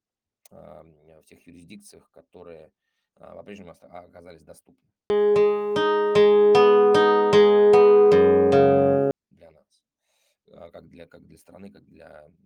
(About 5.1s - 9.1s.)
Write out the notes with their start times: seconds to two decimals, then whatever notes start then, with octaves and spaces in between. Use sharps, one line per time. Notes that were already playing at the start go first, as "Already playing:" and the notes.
Already playing: G#3
5.36 G#3
5.76 D#4
6.15 G#3
6.55 B3
6.94 D#4
7.33 G#3
7.73 B3
8.12 F#2
8.52 C#3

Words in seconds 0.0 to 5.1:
в тех юрисдикциях, которые по-прежнему оказались доступны